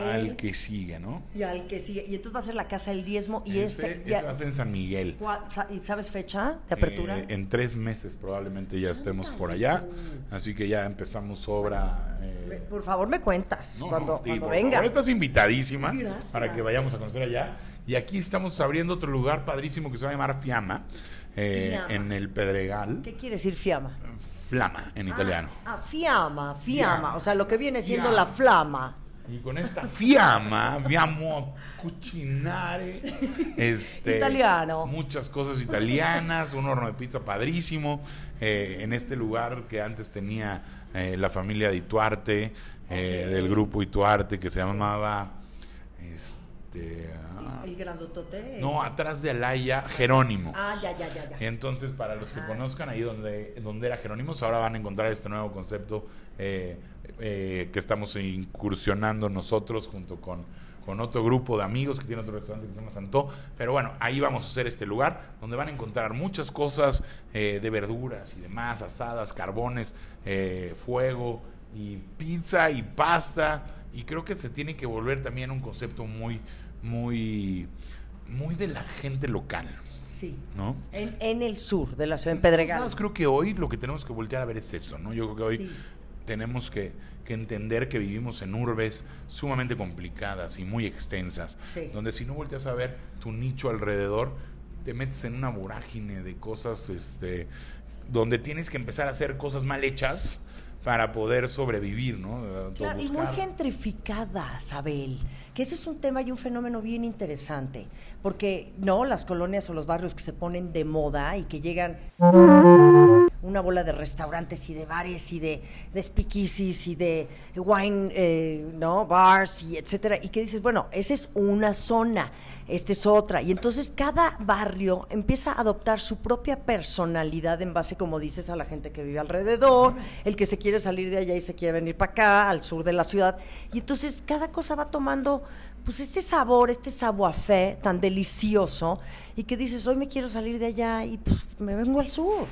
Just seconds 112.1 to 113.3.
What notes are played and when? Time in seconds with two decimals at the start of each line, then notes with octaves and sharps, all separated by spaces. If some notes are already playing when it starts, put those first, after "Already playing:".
112.21 F3
112.32 F#3 F4
112.47 F#3 D4
112.62 F3 F4
112.77 D3
112.92 D3
113.08 A2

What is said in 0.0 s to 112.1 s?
al que sigue, ¿no? Y al que sigue. Y entonces va a ser la casa del diezmo. Y Ese- este. ya- va a ser en San Miguel. ¿cuál- sa- ¿Y sabes fecha de apertura? Eh, en tres meses probablemente ya estemos por allá. Así que ya empezamos obra. eh, Por favor, me cuentas no, cuando, no, sí, cuando por venga. favor, estás invitadísima Gracias. para que vayamos a conocer allá. Y aquí estamos abriendo otro lugar padrísimo que se va a llamar Fiamma, eh, Fiamma. en el Pedregal. ¿Qué quiere decir fiamma? Flama en italiano. Ah, ah, fiamma, fiamma. Fiamma. O sea, lo que viene siendo Fiamma. la flama. Y con esta fiamma abbiamo a cucinare este, Italiano. muchas cosas italianas, un horno de pizza padrísimo, eh, en este lugar que antes tenía eh, la familia de Ituarte, eh, del grupo Ituarte, que se llamaba, este, ah, El grandotote. no, atrás de Alaya, Jerónimos. Ah, ya, ya, ya, ya. Entonces, para los que Ajá. conozcan ahí donde, donde era Jerónimos, ahora van a encontrar este nuevo concepto eh, eh, que estamos incursionando nosotros junto con, con otro grupo de amigos que tiene otro restaurante que se llama Santó. Pero bueno, ahí vamos a hacer este lugar donde van a encontrar muchas cosas eh, de verduras y demás, asadas, carbones, eh, fuego y pizza y pasta. Y creo que se tiene que volver también un concepto muy, muy, muy de la gente local, Sí. ¿no? En, en el sur de la ciudad, en Pedregal. Más creo que hoy lo que tenemos que voltear a ver es eso, ¿no? Yo creo que hoy Sí. tenemos que, que entender que vivimos en urbes sumamente complicadas y muy extensas, Sí. donde si no volteas a ver tu nicho alrededor, te metes en una vorágine de cosas, este, donde tienes que empezar a hacer cosas mal hechas para poder sobrevivir, ¿no? Claro, y muy gentrificada, Sabel, ese es un tema y un fenómeno bien interesante, porque no las colonias o los barrios que se ponen de moda y que llegan